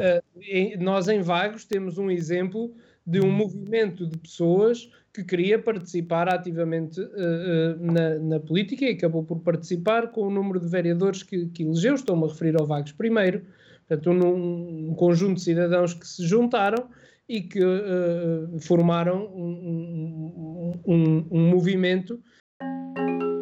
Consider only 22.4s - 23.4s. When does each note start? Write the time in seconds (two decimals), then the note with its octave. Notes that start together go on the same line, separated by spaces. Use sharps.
22.60 F3 C4
22.96 F3 C4 G#4
23.08 F4
23.20 G#4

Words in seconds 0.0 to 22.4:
Em, nós, em Vagos, temos um exemplo de um movimento de pessoas que queria participar ativamente uh, uh, na, na, política e acabou por participar com o número de vereadores que, que elegeu. Estou-me a referir ao Vagos primeiro. Portanto, um, um, conjunto de cidadãos que se juntaram e que uh, formaram um, um, um, movimento